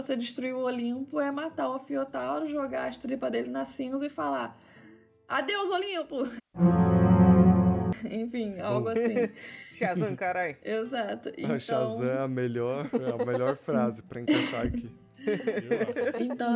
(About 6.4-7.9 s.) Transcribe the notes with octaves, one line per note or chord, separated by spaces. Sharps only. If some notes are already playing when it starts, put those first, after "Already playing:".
F2 A2 F3 F#3